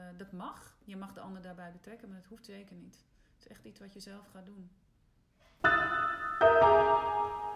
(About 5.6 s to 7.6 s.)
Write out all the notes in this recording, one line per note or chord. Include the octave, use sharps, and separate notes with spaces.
D#6 E6 F#6 A6
A#4 E5 A#5 D#6 G6
G#4 G#5 A#5 D6